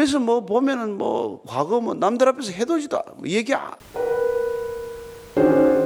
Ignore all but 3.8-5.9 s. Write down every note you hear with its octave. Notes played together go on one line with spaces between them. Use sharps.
A#4 B4
D#3 C#4 D4 F#4 G#4 C5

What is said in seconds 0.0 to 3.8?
그래서 뭐 보면은 뭐 과거 뭐 남들 앞에서 해도지도 뭐 얘기